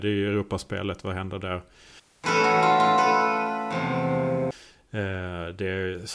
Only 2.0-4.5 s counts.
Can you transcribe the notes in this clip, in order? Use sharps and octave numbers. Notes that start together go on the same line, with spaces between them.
E3 A3 C#4 A4 B4
F#4
F4
F4
A4 B4
E2 C3 F3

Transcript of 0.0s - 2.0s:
Det är ju Europaspelet, vad händer där?